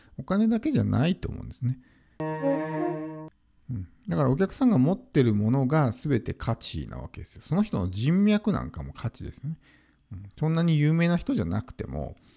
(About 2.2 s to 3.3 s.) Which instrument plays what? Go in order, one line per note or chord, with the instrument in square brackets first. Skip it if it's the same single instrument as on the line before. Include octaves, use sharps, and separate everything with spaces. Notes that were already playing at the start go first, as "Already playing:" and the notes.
Already playing: [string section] D#3
[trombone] C#4
F4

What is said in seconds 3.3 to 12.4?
うん、だからお客さんが持ってるものが全て価値なわけですよ。その人の人脈なんかも価値ですよね。そんなに有名な人じゃなくても